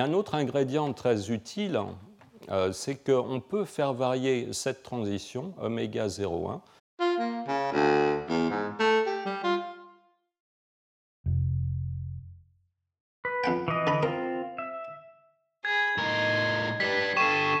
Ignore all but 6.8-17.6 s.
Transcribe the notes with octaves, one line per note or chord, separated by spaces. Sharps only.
F4
A#3
C#3
D2
E2
G#2
A3
G4
G3
F4
F1
B4
F2 F#5 G5
E3 D#5
D3 B5
C4 F4 A#4
E5
G#4 B5 G#6
A2 D#4 A#4 C6
G3 D4 G4 B4 B6
D3 G4 A4 F5 C#6 D#7 E7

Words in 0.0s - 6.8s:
a un autre ingrédient très utile euh, c'est qu'on peut faire varier cette transition, oméga 0,1,